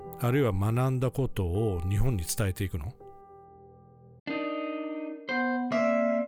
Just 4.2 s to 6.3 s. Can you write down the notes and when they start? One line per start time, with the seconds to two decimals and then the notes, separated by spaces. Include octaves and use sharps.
4.27 D4 D#4 A#4
5.29 B3 C5 F#5
5.72 A#3 C4 D5 E5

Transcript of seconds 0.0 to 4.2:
あるいは学んだことを日本に伝えていくの？